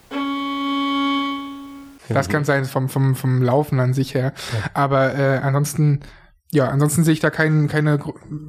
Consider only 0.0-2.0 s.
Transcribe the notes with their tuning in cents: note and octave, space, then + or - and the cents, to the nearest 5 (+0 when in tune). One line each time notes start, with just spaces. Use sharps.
C#4 +10